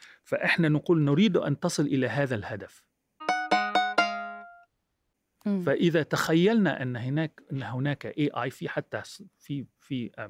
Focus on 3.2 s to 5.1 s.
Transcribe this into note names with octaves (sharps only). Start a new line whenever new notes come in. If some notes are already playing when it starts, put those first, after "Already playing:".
Already playing: D#4
F#5
G#3 F#5
F#5
G#3 F5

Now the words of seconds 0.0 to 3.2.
فإحنا نقول نريد أن تصل إلى هذا الهدف